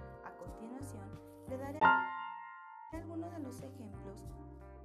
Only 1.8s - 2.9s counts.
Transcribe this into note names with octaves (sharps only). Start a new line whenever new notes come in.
A5 A#5 C6 F6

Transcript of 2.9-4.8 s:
algunos de los ejemplos